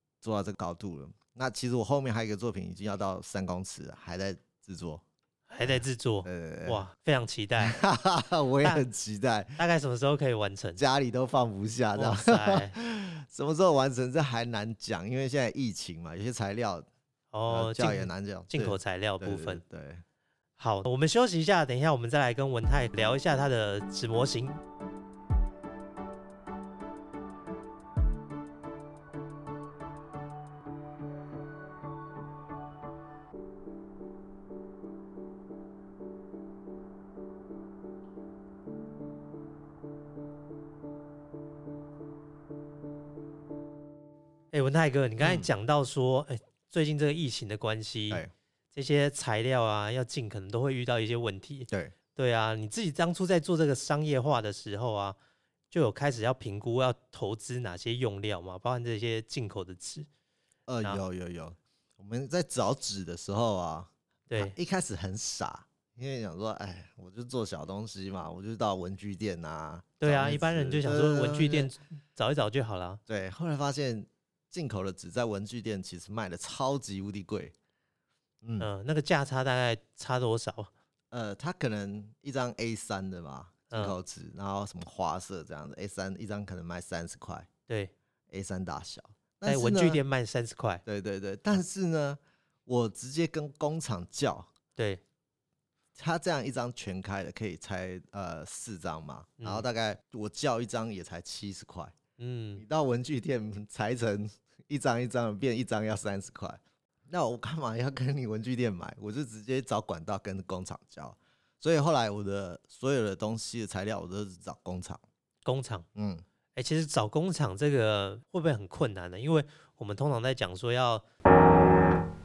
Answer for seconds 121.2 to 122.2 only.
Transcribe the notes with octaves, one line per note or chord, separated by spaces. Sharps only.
E1 B1 F#2 A#4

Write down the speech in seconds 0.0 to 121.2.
做到这个高度了。那其实我后面还有一个作品已经要到三公尺了，还在制作。还在制作。对对对，哇，非常期待，哇， 我也很期待，大概什么时候可以完成？家里都放不下，这哇样，什么时候完成这还难讲，因为现在疫情嘛，有些材料哦呃，叫也进难讲。进口材料部分。对对好，我们休息一下，等一下我们再来跟文泰聊一下他的纸模型。泰哥，你刚才嗯讲到说，哎、最近这个疫情的关系，这些材料啊要进，可能都会遇到一些问题。对对啊，你自己当初在做这个商业化的时候啊，就有开始要评估要投资哪些用料嘛，包含这些进口的纸。呃，有有有，我们在找纸的时候啊，对，一开始很傻，因为想说，哎，我就做小东西嘛，我就到文具店啊。对啊，一般人就想说文具店找一找就好了。对，后来发现进口的纸在文具店其实卖的超级无敌贵。嗯，嗯，那个价差大概差多少？呃，它可能一张 A 三的吧，进嗯口纸，然后什么花色这样子，A 三一张可能卖三十块。对，，A 三大小。但在文具店卖三十块。对对对，但是呢，我直接跟工厂叫，对，他这样一张全开的可以拆呃四张嘛，嗯。然后大概我叫一张也才七十块，嗯。你，到文具店裁成一张一张的变一张要三十块，那我干嘛要跟你文具店买？我就直接找管道跟工厂交。所以后来我的所有的东西的材料我都是找工厂，工厂。嗯，哎、其实找工厂这个会不会很困难呢？因为我们通常在讲说要